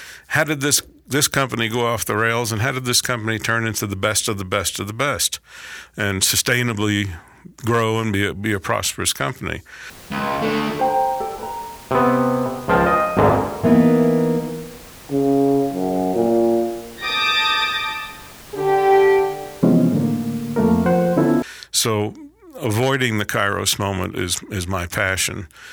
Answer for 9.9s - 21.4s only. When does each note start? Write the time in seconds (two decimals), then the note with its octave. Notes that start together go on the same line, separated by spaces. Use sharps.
10.11 C#2
10.42 D3 A3
10.79 C5 G5 A#5
11.20 A4 D5 G5
11.38 B4 A#5
11.91 C3 B3
12.68 C#2 F3 F5 G5 A5
12.86 D#5
13.17 G#1 D2 G#2 D3 A#5
13.63 E3 A#3 B3 D#4 B4
15.12 C#3
15.73 F#2
16.15 A#2
17.01 A5 D6 D#6 G6 A6 A#6
18.54 D3 G4
19.63 C3 E3 F3 G#3 B3 C#4
19.92 A2 D3 A#3
20.56 F2 A3 A#3 A#4
20.86 F3 C5 F#5
21.17 D3 B3 C#4 E4 F4 A4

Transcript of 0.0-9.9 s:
How did this this company go off the rails, and how did this company turn into the best of the best of the best, and sustainably grow and be a, be a prosperous company?